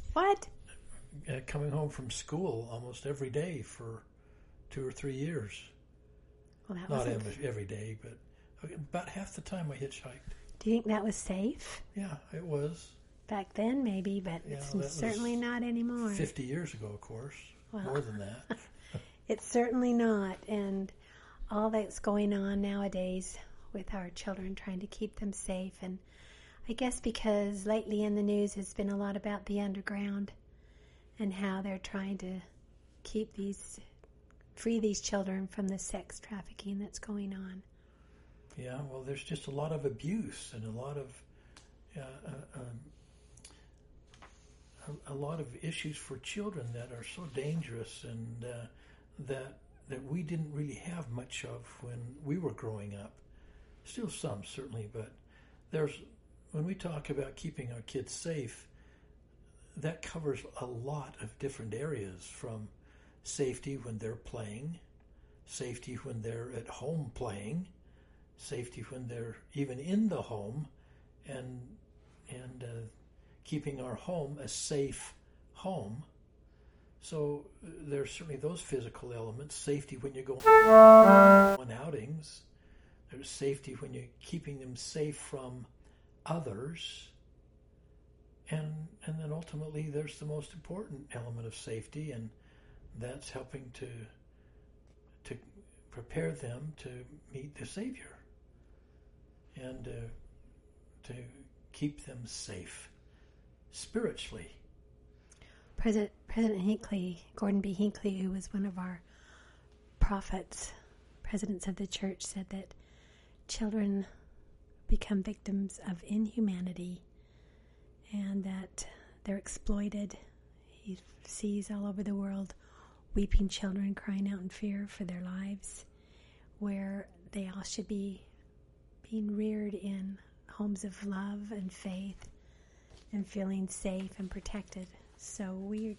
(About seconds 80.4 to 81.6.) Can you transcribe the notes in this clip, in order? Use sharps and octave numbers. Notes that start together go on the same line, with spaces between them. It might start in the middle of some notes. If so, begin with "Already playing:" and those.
A4
A3
G3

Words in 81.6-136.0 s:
on outings. There's safety when you're keeping them safe from others. And and then ultimately there's the most important element of safety and that's helping to to prepare them to meet the Savior and uh, to keep them safe spiritually. President President Hinckley, Gordon B. Hinckley, who was one of our prophets, presidents of the church, said that children become victims of inhumanity and that they're exploited. He sees all over the world weeping children crying out in fear for their lives, where they all should be being reared in homes of love and faith and feeling safe and protected. So we